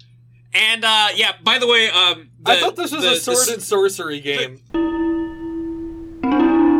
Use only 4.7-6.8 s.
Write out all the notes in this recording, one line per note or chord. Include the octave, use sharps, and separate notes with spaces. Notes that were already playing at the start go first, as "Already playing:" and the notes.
E4
C4
D4
E4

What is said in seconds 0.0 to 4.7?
And, uh, yeah, by the way, um, I thought this was the- a sword the, and sorcery game.